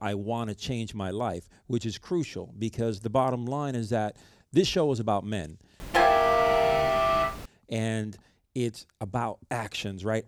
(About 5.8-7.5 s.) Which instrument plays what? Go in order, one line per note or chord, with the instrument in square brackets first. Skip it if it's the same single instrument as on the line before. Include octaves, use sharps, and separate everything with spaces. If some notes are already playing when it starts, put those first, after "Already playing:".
[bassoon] A#3 [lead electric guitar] E4 G4 [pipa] F4 G5 G#5 [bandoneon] E5